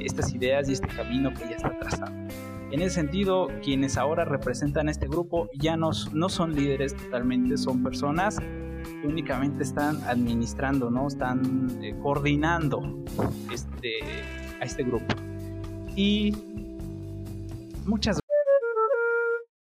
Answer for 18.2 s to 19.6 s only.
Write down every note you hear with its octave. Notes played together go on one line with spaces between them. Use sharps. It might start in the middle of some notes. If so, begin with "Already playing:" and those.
D5
C#5
A#4
A4
C#5
A#4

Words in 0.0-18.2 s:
estas ideas y este camino que ya está trazado. En ese sentido, quienes ahora representan a este grupo ya no, no son líderes totalmente, son personas únicamente están administrando, ¿no? Están eh, coordinando este, a este grupo. Y muchas